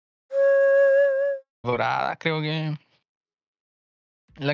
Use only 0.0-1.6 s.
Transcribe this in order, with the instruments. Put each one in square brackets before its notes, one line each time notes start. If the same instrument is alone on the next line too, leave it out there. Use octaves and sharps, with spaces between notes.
[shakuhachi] C#5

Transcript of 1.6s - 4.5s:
doradas, creo que. La